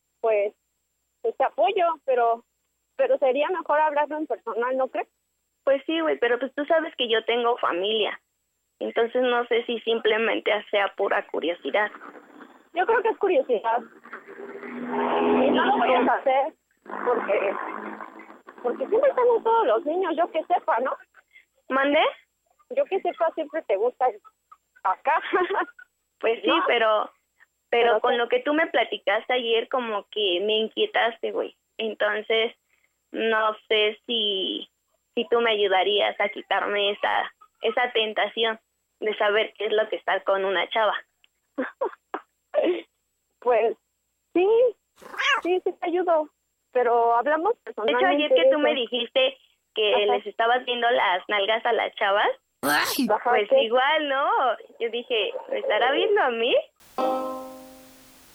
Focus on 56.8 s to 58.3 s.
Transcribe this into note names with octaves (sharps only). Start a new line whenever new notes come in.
C4 D#4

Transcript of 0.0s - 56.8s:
pues pues te apoyo, pero pero sería mejor hablarlo en personal, ¿no crees? Pues sí, güey, pero pues tú sabes que yo tengo familia. Entonces no sé si simplemente sea pura curiosidad. Yo creo que es curiosidad. Y no lo vayas a hacer porque porque siempre estamos todos los niños, yo que sepa, ¿no? ¿Mandé? Yo que sepa siempre te gusta acá. Pues sí, ¿No? pero pero Pero con lo que tú me platicaste ayer como que me inquietaste, güey. Entonces, no sé si si tú me ayudarías a quitarme esa esa tentación de saber qué es lo que estar con una chava. Pues sí, sí, sí te ayudo, pero hablamos De hecho, personalmente. ayer que tú me eso. dijiste que Ajá. les estabas viendo las nalgas a las chavas, Ajá, pues ¿qué? igual, ¿no? Yo dije, ¿me estará viendo a mí?